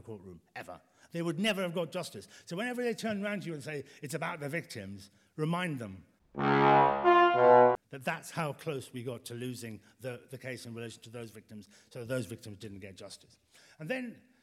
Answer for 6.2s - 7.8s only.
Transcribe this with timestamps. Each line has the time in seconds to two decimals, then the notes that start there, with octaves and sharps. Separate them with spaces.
6.38 C#2
7.04 F4
7.35 B2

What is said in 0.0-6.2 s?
courtroom, ever. They would never have got justice. So whenever they turn around to you and say, It's about the victims, remind them